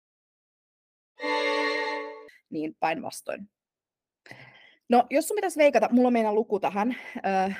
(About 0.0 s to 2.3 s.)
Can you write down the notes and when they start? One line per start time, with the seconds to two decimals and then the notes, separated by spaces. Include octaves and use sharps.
1.21 D4 A4 B4 C#5 A#6 C7